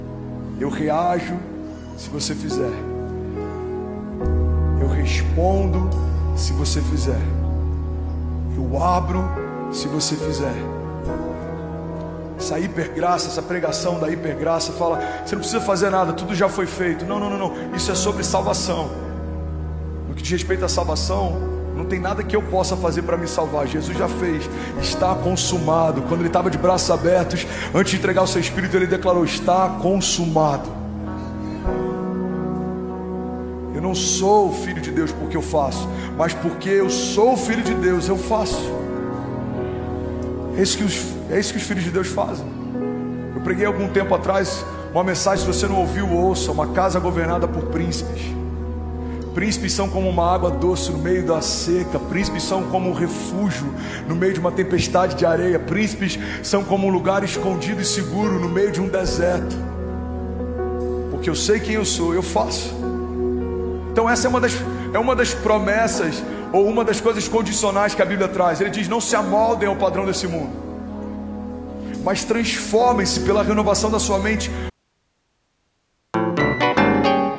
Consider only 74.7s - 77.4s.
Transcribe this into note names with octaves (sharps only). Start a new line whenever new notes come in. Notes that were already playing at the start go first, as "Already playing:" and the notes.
A2 F3
C#2 B2 D3 B6
D4 F#4 B4
G#1 G#2 G3 A#3 C#4 A5
G#4 C#5 G5